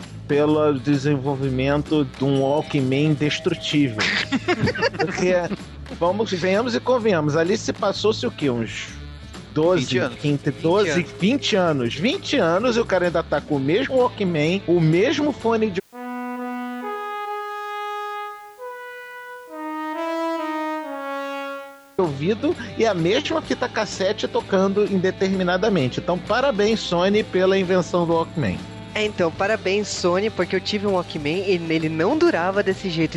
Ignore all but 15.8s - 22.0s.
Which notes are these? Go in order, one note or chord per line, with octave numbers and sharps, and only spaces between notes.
B3
B3
G#4
G#4
B4
D#4
E4
D#4
C#4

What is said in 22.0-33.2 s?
ouvido e a mesma fita cassete tocando indeterminadamente. Então, parabéns, Sony, pela invenção do Walkman. É, então, parabéns Sony, porque eu tive um Walkman e ele não durava desse jeito.